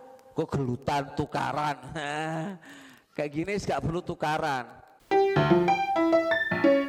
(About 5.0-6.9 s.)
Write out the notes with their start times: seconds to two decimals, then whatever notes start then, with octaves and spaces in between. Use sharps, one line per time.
5.11 G4
5.36 D2
5.50 F3
5.68 G5
5.96 E4
6.12 E5
6.31 A6
6.51 A#1
6.64 C#4